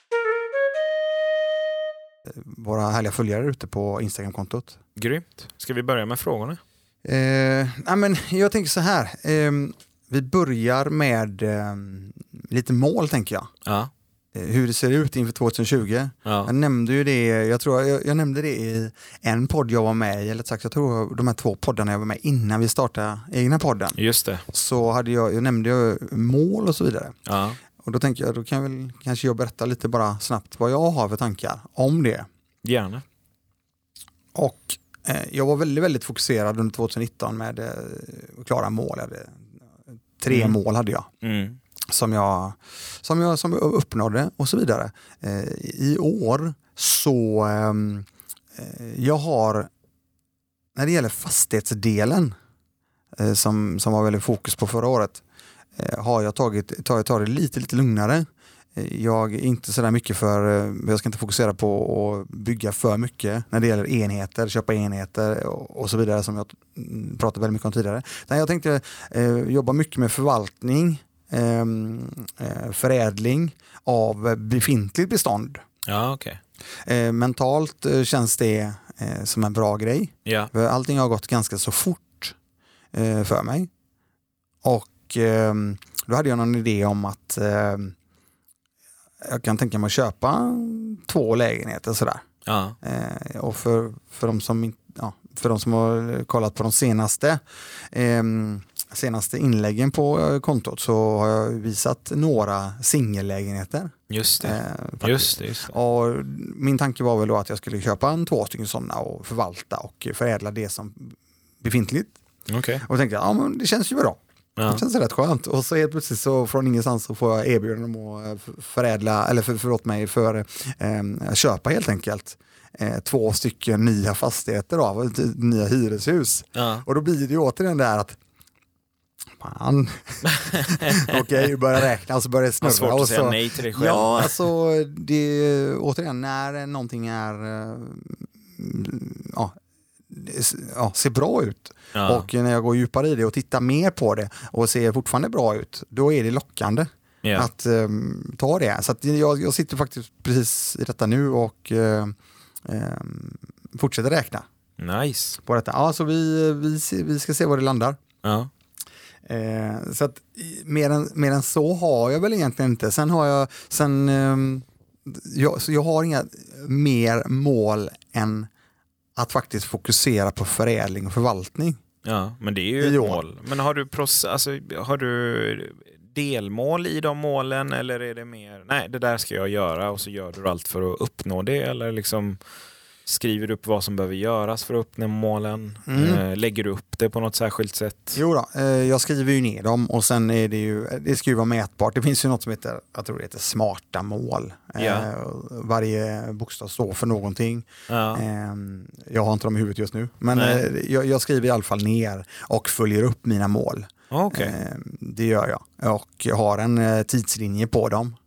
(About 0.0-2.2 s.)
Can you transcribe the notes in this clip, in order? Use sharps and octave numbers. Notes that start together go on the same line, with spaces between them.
A#4
A4
A#4
C#5
D#5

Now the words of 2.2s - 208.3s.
våra härliga följare ute på Instagramkontot. Grymt. Ska vi börja med frågorna? Eh, men jag tänker så här, ehm, vi börjar med ehm, lite mål tänker jag. Ja. Eh, hur det ser ut inför 2020. ja. Jag nämnde ju det, jag tror jag, jag nämnde det i en podd jag var med i, eller sagt jag tror de här två poddarna jag var med innan vi startade egna podden. Just det. Så hade jag, jag nämnde jag mål och så vidare. Ja. Och då tänker jag, då kan jag väl kanske jag berätta lite bara snabbt vad jag har för tankar om det. Gärna. Och eh, jag var väldigt, väldigt fokuserad under 2019 med eh, att klara mål. Hade, tre Mm. mål hade jag Mm. som jag, som jag, som jag uppnådde och så vidare. Eh, I år så, eh, jag har, när det gäller fastighetsdelen eh, som, som var väldigt fokus på förra året, eh, har jag tagit, tagit, tagit det lite, lite lugnare. Jag är inte sådär mycket för, eh, jag ska inte fokusera på att bygga för mycket när det gäller enheter, köpa enheter och, så vidare som jag mm, pratade väldigt mycket om tidigare. Utan jag tänkte eh, jobba mycket med förvaltning, ehm, eh, förädling av befintligt bestånd. Ja. Eh, mentalt känns det som en bra grej. Ja. Allting har gått ganska så fort för mig. Och ehm, då hade jag någon idé om att ehm, jag kan tänka mig att köpa två lägenheter sådär. Ja. Eh, och för, för, de som, ja, för de som har kollat på de senaste, ehm, senaste inläggen på eh, kontot så har jag visat några singellägenheter. Just det. Eh. Just det. Just det. Och min tanke var väl då att jag skulle köpa en två stycken sådana och förvalta och förädla det som befintligt. Okej. Och tänkte jag, ja men det känns ju bra. Ja. Det känns rätt skönt. Och så helt plötsligt så från ingenstans så får jag erbjudande om att eh, förädla, eller för, förlåt mig, för eh, köpa helt enkelt. Eh, två stycken nya fastigheter då, nya hyreshus. Ja. Och då blir det ju återigen här att Fan. Okej, börja räkna och så börjar det snurra. svårt att säga nej till dig själv. Ja, alltså det, återigen, när någonting är, eh, ja, ja, ser bra ut Ja. och när jag går djupare i det och tittar mer på det och ser fortfarande bra ut, då är det lockande Ja. att ehm, ta det. Så jag, jag sitter faktiskt precis i detta nu och eh, ehm, fortsätter räkna Nice. på detta. Ja, så vi, vi, vi ska se var det landar. Ja. Eh, så att mer än, mer än så har jag väl egentligen inte. Sen har jag, sen, ehm, jag, så jag har inga mer mål än att faktiskt fokusera på förädling och förvaltning. ja, men det är ju ett år. mål. Men har du, proce- alltså, har du delmål i de målen eller är det mer, nej det där ska jag göra och så gör du allt för att uppnå det eller liksom skriver du upp vad som behöver göras för att uppnå målen? Mm. Eh, lägger du upp det på något särskilt sätt? Jo då, eh, jag skriver ju ner dem och sen är det ju, det ska ju vara mätbart. Det finns ju något som heter, jag tror det heter smarta mål. Eh, Ja. Varje bokstav står för någonting. Ja. Eh, Jag har inte dem i huvudet just nu, men eh, jag, jag skriver i alla fall ner och följer upp mina mål. Okej. Eh, Det gör jag och jag har en eh, tidslinje på dem.